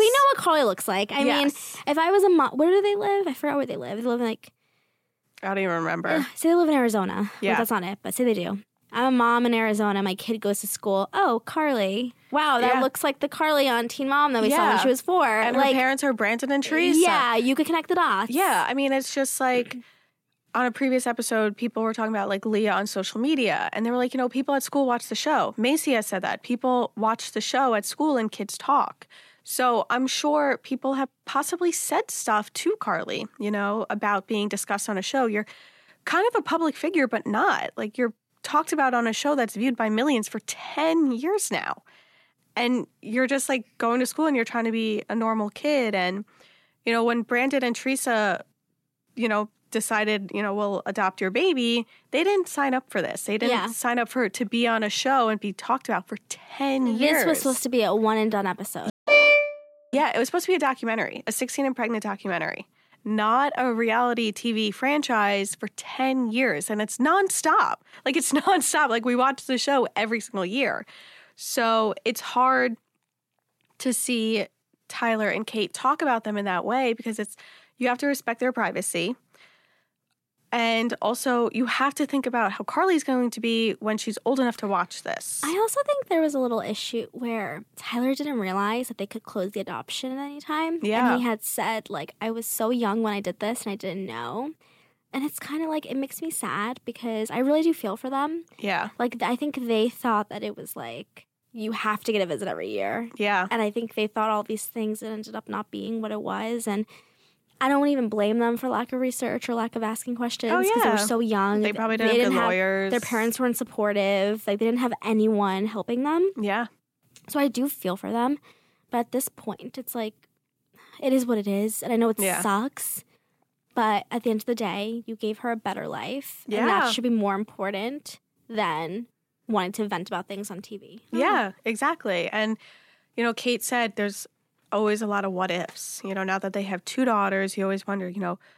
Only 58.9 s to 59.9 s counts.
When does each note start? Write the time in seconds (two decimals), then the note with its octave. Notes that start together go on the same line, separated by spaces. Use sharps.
59.08 D5